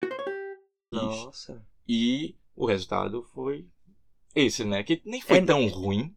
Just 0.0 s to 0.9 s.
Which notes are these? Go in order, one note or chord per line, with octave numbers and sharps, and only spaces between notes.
F#4
C5
C#5
G4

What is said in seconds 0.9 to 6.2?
Nossa. E o resultado foi esse, né? Que nem foi É- tão ruim.